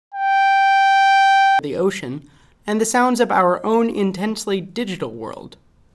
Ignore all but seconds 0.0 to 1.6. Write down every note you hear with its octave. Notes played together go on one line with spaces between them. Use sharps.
G5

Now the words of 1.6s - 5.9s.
the ocean, and the sounds of our own intensely digital world.